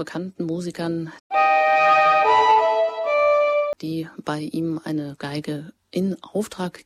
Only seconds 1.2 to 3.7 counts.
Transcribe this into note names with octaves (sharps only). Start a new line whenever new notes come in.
D#5 G5
A4 B5
E5
D5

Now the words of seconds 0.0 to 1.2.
bekannten Musikern,